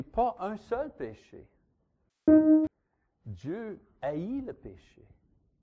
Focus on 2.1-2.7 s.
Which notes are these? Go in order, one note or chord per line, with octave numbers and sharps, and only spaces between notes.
D#4